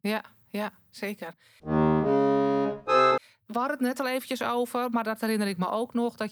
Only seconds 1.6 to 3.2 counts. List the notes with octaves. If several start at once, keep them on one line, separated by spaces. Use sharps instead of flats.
D#2 D#3
C#3 G#3
C3 A4 C5 G#5 D#6 E6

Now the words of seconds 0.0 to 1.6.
Ja, ja, zeker.